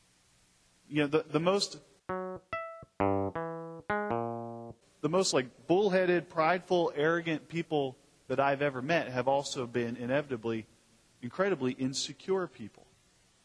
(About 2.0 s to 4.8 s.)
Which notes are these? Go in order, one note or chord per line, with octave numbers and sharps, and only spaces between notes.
F#3
E5
G2
E3
G#3
A#2